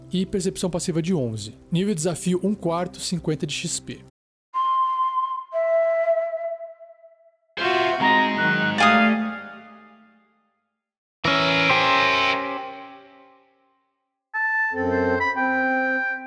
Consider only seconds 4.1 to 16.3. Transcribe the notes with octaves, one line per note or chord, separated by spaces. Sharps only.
C6
E5
F4 F#4 C5 E5
G#3 C4 D#4 A#5
D#3 F#3 F#6
A3 G4 D5 F5 G#5 D#6
E3 C#4 A#4 E5
C#4 G4 C5
A5
F#2 C4 A4
C5
B5
C4 G5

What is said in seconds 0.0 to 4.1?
E percepção passiva de 11. Nível de desafio 1 quarto, 50 de XP.